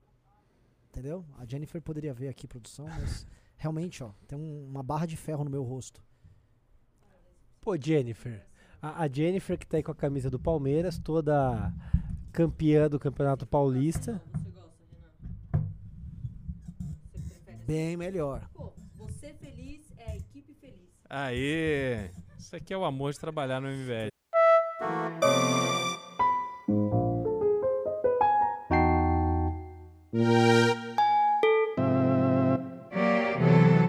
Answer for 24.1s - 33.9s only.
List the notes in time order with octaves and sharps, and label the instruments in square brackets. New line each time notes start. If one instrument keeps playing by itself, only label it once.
[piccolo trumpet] E5
[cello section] E3 [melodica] A3 A#3 F#4
[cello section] C3 F3 B3 [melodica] A3 [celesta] C#5 D#5 D#6 [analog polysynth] D6
[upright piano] B5
G#2
A#1
A4
G#4
C5
D#5
B4
G#5
A#5
[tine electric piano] E2 D#4 F#4 G5 A5 C7
[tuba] A#2 [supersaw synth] A#4 G5
[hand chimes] G#5
A4
[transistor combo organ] G#2 C3 F3 C4 E5
[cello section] F#3 A#3 G4 D5
C3 E3 F#3 B3 A4